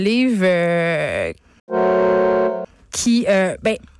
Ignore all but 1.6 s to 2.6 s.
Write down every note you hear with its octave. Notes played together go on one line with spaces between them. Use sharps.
F#3 A3 F#4 A#4 C5